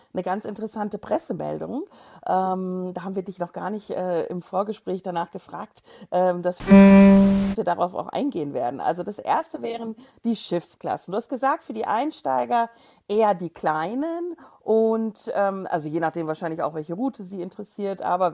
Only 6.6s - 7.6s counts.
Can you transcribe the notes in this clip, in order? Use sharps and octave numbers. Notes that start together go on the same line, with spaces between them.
G3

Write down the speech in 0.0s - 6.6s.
eine ganz interessante Pressemeldung. Ähm, da haben wir dich noch gar nicht äh, im Vorgespräch danach gefragt, ähm, dass